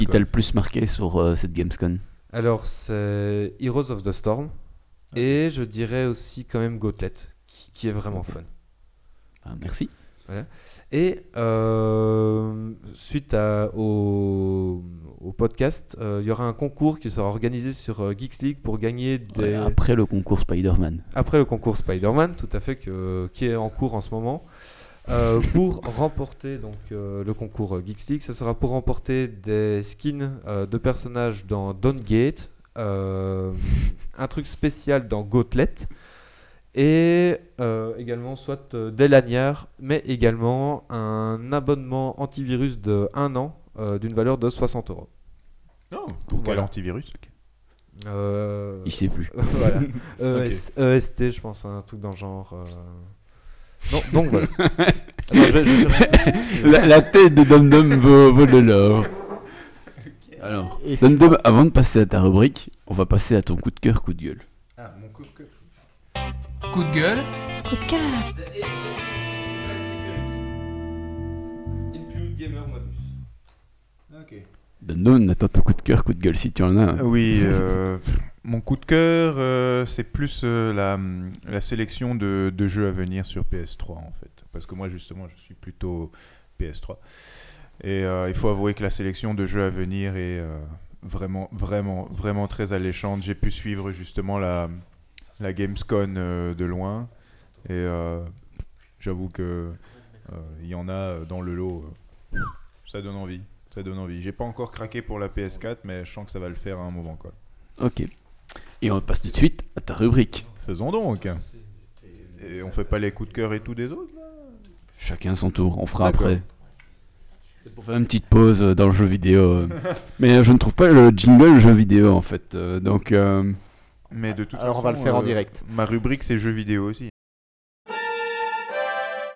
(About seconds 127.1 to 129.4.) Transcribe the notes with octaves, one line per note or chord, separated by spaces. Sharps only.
A#4 A5
C5 D5 E5 G5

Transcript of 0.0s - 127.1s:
Qui t'a le plus marqué sur euh, cette Gamescom? Alors c'est Heroes of the Storm et je dirais aussi quand même Gauntlet qui, qui est vraiment fun. Ah, Merci. Et euh, suite à- au, au podcast, euh, il y aura un concours qui sera organisé sur euh, Geeks League pour gagner des, Ouais, après le concours Spider-Man. après le concours Spider-Man, tout à fait, que, qui est en cours en ce moment. Euh, pour remporter donc le concours Geeks League, ça sera pour remporter des skins de personnages dans Dawngate, euh, un truc spécial dans Gauntlet, et euh, également soit euh, des lanières, mais également un abonnement antivirus de 1 an euh, d'une valeur de 60 euros. Oh, pour quel Voilà. antivirus? Euh, Il sait plus. voilà. ES- EST, je pense, un truc dans le genre. euh. Non, donc voilà. Attends, je vais- je vais chercher tout de suite. la, la tête de Dom Dom vaut, vaut de l'or. Alors, Et Dom Dom, avant de passer à ta rubrique, on va passer à ton coup de cœur, coup de gueule. Ah, mon coup de cœur. Coup de gueule. Coup de cœur. Include Gamer Modus. Ok. Dom Dom, on attend ton coup de cœur, coup de gueule si tu en as. un. Oui, euh, mon coup de cœur, euh, c'est plus euh, la, la sélection de, de jeux à venir sur PS3 en fait. Parce que moi justement, je suis plutôt PS3. Et euh, il faut avouer que la sélection de jeux à venir est euh, vraiment, vraiment, vraiment très alléchante. J'ai pu suivre justement la, la Gamescom euh, de loin. Et euh, j'avoue que euh, il y en a dans le lot. ça donne envie. Ça donne envie. J'ai pas encore craqué pour la PS4, mais je sens que ça va le faire à un moment. Quoi. Ok. Et on passe tout de suite à ta rubrique. Faisons donc. Et on fait pas les coups de cœur et tout des autres là Chacun son tour, on fera après. C'est pour faire une petite pause dans le jeu vidéo. Mais je ne trouve pas le jingle jeu vidéo en fait. donc, euh, Mais de toute Alors on façon, va le faire en euh, direct. Ma rubrique c'est jeux vidéo aussi.